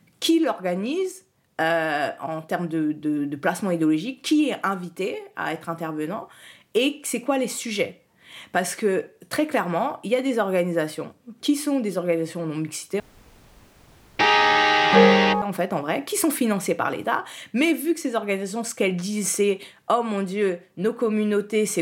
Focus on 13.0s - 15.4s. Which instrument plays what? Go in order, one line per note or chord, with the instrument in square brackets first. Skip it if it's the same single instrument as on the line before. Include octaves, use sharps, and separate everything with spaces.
[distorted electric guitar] D#4 G4 [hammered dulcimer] G#4 A#5
[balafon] G3 A#4 C5 [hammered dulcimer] G#4 C#5